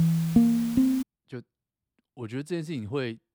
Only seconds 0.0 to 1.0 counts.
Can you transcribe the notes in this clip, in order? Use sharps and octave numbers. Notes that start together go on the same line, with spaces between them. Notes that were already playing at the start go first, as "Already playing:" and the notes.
Already playing: E3
A#3
C4